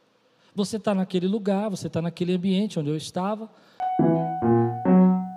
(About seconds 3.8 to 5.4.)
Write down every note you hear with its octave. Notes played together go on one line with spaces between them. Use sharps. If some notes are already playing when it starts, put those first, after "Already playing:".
Already playing: F#5
E3
A#2
F#3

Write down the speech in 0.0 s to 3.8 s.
Você está naquele lugar, você está naquele ambiente onde eu estava,